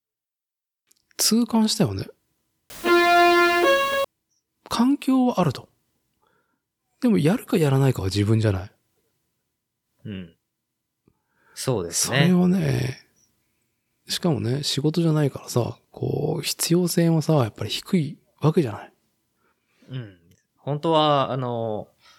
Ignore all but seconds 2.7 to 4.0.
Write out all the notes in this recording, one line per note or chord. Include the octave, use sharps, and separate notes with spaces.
F4
C#5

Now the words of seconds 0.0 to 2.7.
痛感したよね。